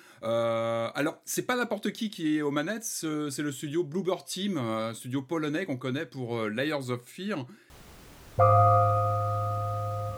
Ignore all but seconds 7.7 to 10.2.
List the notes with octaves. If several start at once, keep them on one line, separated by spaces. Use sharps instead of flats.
G#2 C5 F5 D6 D#6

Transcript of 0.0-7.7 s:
Euh, alors, c'est pas n'importe qui qui est aux manettes, c'est le studio Bluebird Team, un studio polonais qu'on connaît pour euh, Layers of Fear